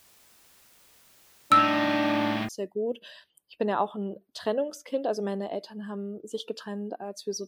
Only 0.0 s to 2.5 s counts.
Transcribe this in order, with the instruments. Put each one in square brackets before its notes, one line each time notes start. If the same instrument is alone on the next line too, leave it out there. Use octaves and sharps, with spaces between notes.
[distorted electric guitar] A2 D#4 [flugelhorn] D4 [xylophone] E6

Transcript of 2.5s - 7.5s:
sehr gut. Ich bin ja auch ein Trennungskind, also meine Eltern haben sich getrennt, als wir so